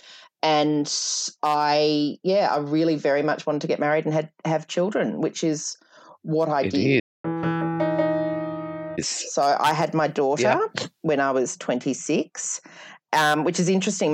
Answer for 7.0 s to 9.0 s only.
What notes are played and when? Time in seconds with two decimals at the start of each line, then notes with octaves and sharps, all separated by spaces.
7.24 E3
7.43 E3
7.61 E3
7.80 D#4
7.98 D#4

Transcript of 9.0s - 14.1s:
is. So I had my daughter Yeah. when I was 26 um, which is interesting.